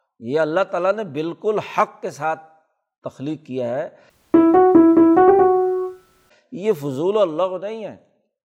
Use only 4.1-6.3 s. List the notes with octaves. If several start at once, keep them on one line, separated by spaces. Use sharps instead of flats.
E4
F#4
E4
E4
F#4
G4
F#4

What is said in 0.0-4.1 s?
یہ اللہ تعالیٰ نے بالکل حق کے ساتھ تخلیق کیا ہے،